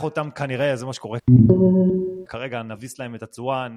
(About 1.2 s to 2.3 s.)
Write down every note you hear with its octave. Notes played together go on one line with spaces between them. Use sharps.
B2
A2
F#3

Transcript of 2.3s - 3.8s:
כרגע, נביס להם את הצורה,